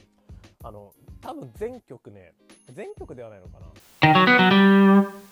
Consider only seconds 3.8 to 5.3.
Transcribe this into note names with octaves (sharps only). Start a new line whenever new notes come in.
D#3
F#3
B3
F#3
G3